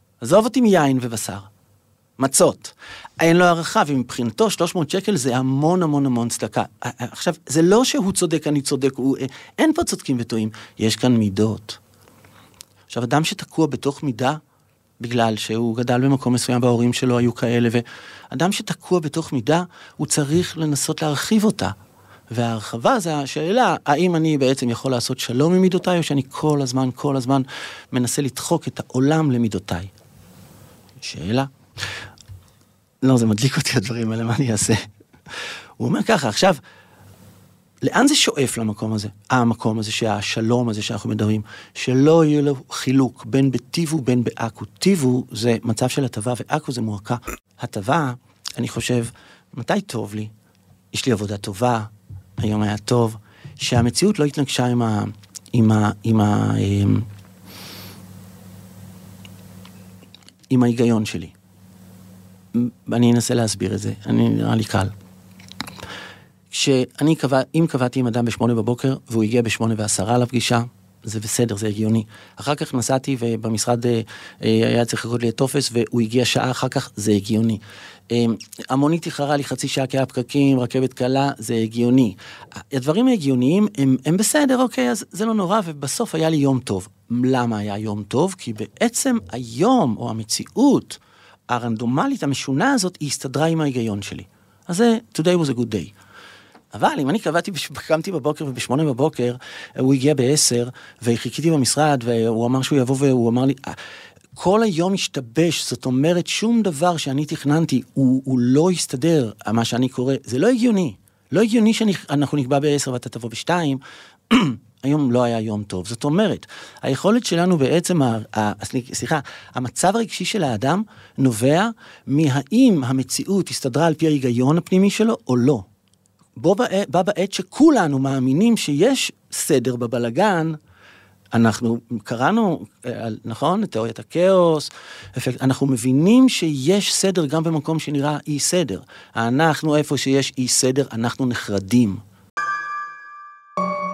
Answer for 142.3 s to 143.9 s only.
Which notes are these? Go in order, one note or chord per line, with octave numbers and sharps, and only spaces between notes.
D6 G6 G#6
F#3 C#6